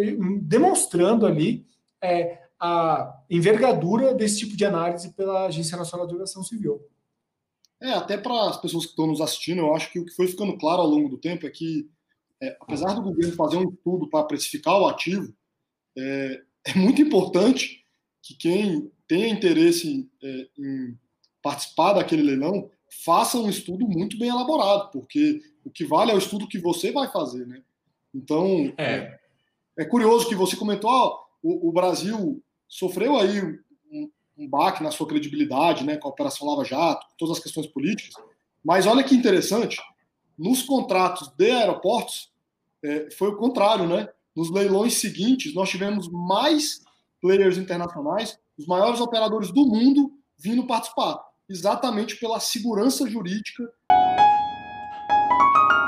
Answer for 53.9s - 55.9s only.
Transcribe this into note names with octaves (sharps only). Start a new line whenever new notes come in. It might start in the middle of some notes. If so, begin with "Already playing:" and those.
Already playing: F#5 G#5
G#5
G#5
B5
C#6
D#6
F6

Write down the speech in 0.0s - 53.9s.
demonstrando ali é, a envergadura desse tipo de análise pela Agência Nacional de Aviação Civil. É, até para as pessoas que estão nos assistindo, eu acho que o que foi ficando claro ao longo do tempo é que, é, apesar do governo fazer um estudo para precificar o ativo, é, é, muito importante que quem tenha interesse é, em participar daquele leilão faça um estudo muito bem elaborado, porque o que vale é o estudo que você vai fazer, né? Então, é, é curioso que você comentou, ó, o, o, Brasil sofreu aí um, baque na sua credibilidade, né, com a Operação Lava Jato, com todas as questões políticas, mas olha que interessante, nos contratos de aeroportos, é, foi o contrário, né? Nos leilões seguintes, nós tivemos mais players internacionais, os maiores operadores do mundo vindo participar exatamente pela segurança jurídica